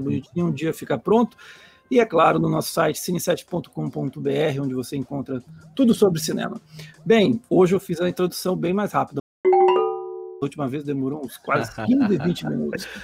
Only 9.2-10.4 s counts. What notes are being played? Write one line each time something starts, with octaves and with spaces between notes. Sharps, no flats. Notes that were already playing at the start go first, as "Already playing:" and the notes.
F#4
G5
F#4
B5
A4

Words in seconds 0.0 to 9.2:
bonitinha, um dia fica pronto. E é claro, no nosso site cine7.com.br, onde você encontra tudo sobre cinema. Bem, hoje eu fiz a introdução bem mais rápida.